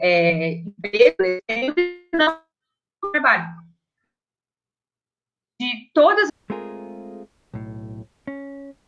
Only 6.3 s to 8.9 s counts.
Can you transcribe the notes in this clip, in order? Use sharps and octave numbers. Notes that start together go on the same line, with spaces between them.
G#3 A3 C4 F4 G#4 A#4
B1 A2
C#4